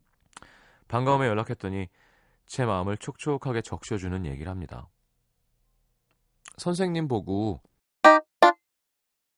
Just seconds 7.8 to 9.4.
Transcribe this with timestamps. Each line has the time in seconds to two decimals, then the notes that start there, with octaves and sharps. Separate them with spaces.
8.04 D#4 G4
8.42 D4 F4